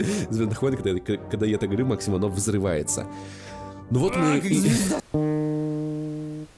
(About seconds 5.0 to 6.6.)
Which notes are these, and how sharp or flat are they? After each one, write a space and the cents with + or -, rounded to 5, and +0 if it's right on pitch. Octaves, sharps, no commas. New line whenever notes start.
D#3 -35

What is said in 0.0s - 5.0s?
Звездных когда, когда я так говорю, Максим, оно взрывается. Ну вот мы и,